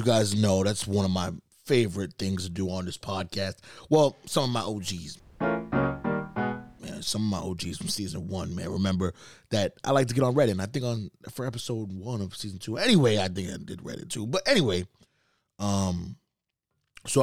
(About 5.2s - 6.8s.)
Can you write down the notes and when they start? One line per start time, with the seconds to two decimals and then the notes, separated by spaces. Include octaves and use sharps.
5.40 E3 A3 C#4 F4 A#4
5.72 C#2 C#3 F#3 A#3 C#4
6.04 D#3 G3 A#3
6.36 B2 G#3 B3